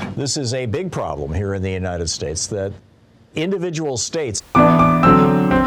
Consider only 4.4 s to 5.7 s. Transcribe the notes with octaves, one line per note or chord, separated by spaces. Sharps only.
E3 B3 D4 D6
D6
D3 F#3 C4 E6
C4